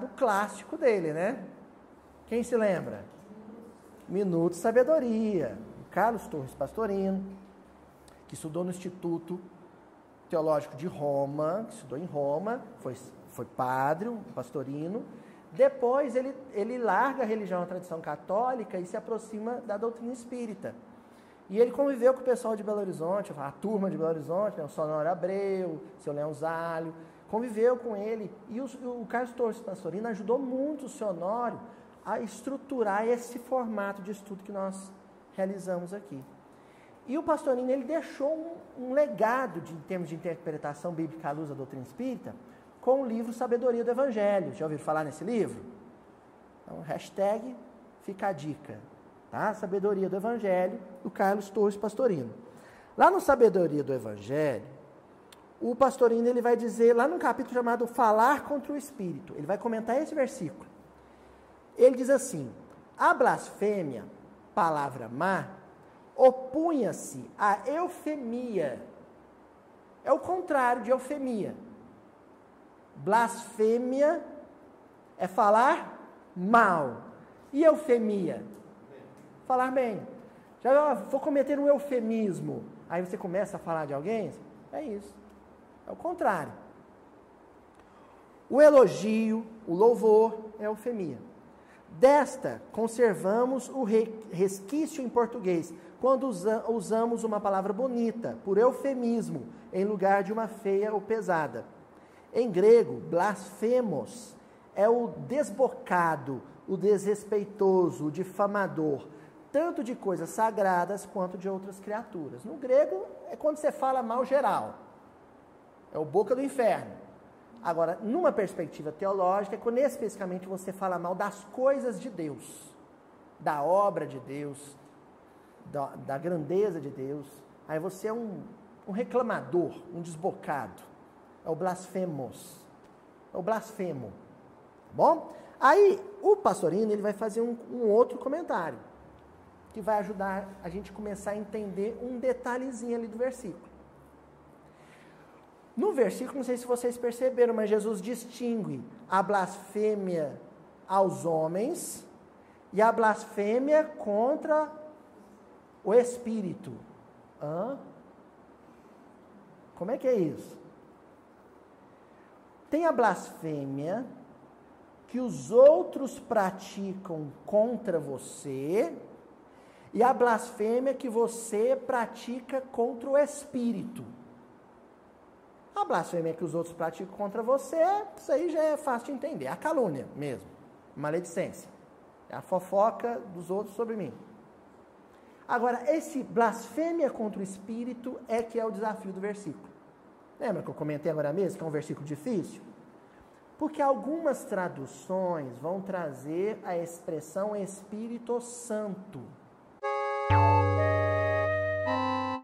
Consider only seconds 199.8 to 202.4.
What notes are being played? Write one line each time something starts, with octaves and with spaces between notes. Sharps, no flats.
G#4 C#5
G2 A5
D#5
C4 A5 B5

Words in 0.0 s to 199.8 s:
do clássico dele, né? Quem se lembra? Minuto Sabedoria. Carlos Torres Pastorino, que estudou no Instituto Teológico de Roma, que estudou em Roma, foi, foi padre, um pastorino. Depois ele, ele larga a religião, a tradição católica e se aproxima da doutrina espírita. E ele conviveu com o pessoal de Belo Horizonte, a turma de Belo Horizonte, né, o Sonoro Abreu, o seu Leão Zálio, conviveu com ele. E o, o Carlos Torres Pastorino ajudou muito o seu Honório a estruturar esse formato de estudo que nós realizamos aqui. E o Pastorino ele deixou um, um legado de, em termos de interpretação bíblica à luz da doutrina espírita com o livro Sabedoria do Evangelho. Já ouviram falar nesse livro? Então, hashtag fica a dica. Tá? Sabedoria do Evangelho, do Carlos Torres Pastorino. Lá no Sabedoria do Evangelho, o pastorino ele vai dizer lá no capítulo chamado Falar contra o Espírito. Ele vai comentar esse versículo. Ele diz assim: A blasfêmia, palavra má, opunha-se à eufemia. É o contrário de eufemia. Blasfêmia é falar mal. E eufemia? Falar bem. Já vou cometer um eufemismo aí você começa a falar de alguém, é isso. É o contrário. O elogio, o louvor é eufemia. Desta, conservamos o resquício em português, quando usa, usamos uma palavra bonita, por eufemismo, em lugar de uma feia ou pesada. Em grego, blasfemos é o desbocado, o desrespeitoso, o difamador, tanto de coisas sagradas quanto de outras criaturas. No grego, é quando você fala mal geral. É o boca do inferno. Agora, numa perspectiva teológica, é quando especificamente você fala mal das coisas de Deus, da obra de Deus, da, da grandeza de Deus. Aí você é um, um reclamador, um desbocado. É o blasfemos. É o blasfemo. Bom? Aí o pastorino ele vai fazer um, um outro comentário que vai ajudar a gente começar a entender um detalhezinho ali do versículo. No versículo, não sei se vocês perceberam, mas Jesus distingue a blasfêmia aos homens e a blasfêmia contra o Espírito. Hã? Como é que é isso? Tem a blasfêmia que os outros praticam contra você e a blasfêmia que você pratica contra o Espírito. A blasfêmia que os outros praticam contra você, isso aí já é fácil de entender. É a calúnia mesmo. Maledicência. É a fofoca dos outros sobre mim. Agora, esse blasfêmia contra o Espírito é que é o desafio do versículo. Lembra que eu comentei agora mesmo que é um versículo difícil? Porque algumas traduções vão trazer a expressão Espírito Santo.